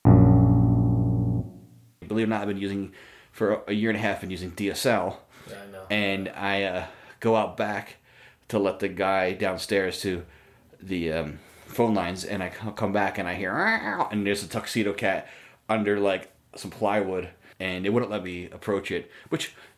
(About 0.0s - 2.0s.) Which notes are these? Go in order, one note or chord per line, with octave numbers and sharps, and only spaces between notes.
A#1 F#2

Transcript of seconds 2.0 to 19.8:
Believe it or not, I've been using for a year and a half. Been using DSL, Yeah, I know. and I uh, go out back to let the guy downstairs to the um, phone lines, and I come back and I hear and there's a tuxedo cat under like some plywood, and it wouldn't let me approach it, which